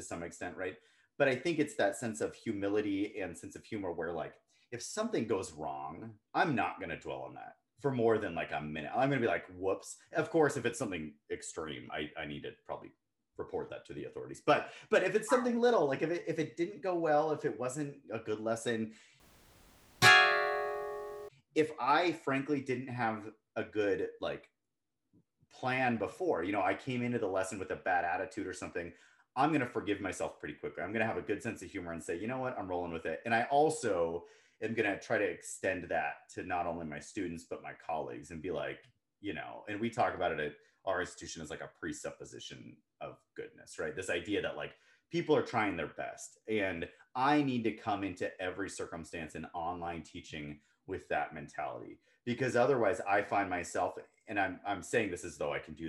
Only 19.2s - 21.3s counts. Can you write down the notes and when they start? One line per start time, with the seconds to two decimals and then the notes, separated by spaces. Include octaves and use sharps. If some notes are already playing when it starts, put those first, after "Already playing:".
20.02 F#4 G#4 D5 E5 F5 G#5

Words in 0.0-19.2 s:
some extent, right? but I think it's that sense of humility and sense of humor where like if something goes wrong, I'm not going to dwell on that for more than like a minute. I'm to be like, whoops. Of course, if it's something extreme, I, I need to probably report that to the authorities. But but if it's something little, like if it if it didn't go well, if it wasn't a good lesson,